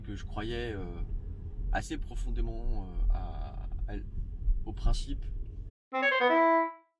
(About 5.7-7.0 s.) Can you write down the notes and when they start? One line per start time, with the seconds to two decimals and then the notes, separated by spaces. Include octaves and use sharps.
5.93 C4
6.02 C#5
6.12 C5
6.21 B3
6.30 E4